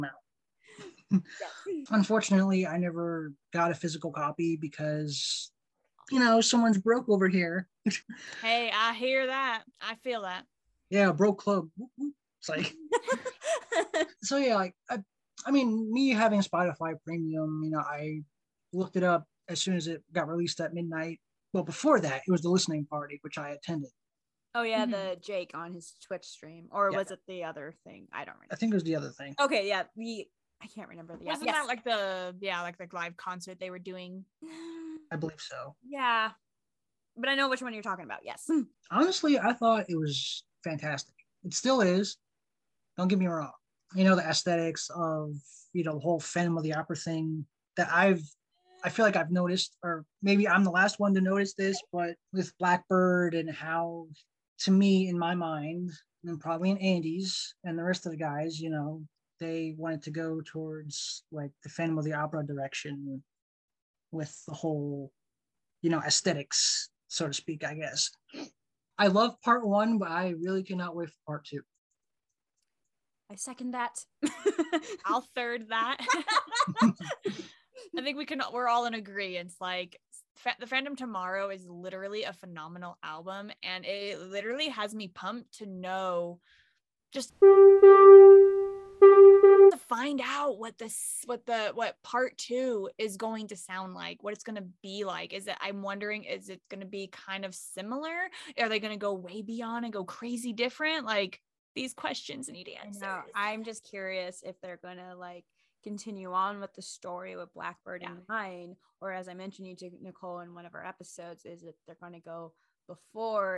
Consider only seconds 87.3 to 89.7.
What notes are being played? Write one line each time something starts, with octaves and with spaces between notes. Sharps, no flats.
G4
G4
G4
G4